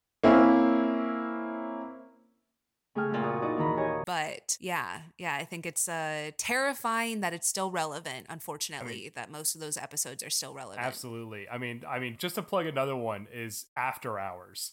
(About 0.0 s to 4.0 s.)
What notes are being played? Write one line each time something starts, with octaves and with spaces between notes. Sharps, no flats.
A#3 C4 C#4 E4
C#3 A3 G#4 G5 F6
F#2 A#2
A#2 F#4 A#4 D5 D#6
D#4 E4 F#4 D5 D#5
D#2 A#2 D#3 E3 A#5 B5
D#4 G4 C#5 D#5 G#5